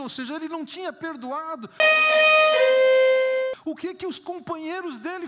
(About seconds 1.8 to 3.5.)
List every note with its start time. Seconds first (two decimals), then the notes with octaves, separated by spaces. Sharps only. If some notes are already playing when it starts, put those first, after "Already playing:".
Already playing: D#5
2.11 D#5
2.56 C5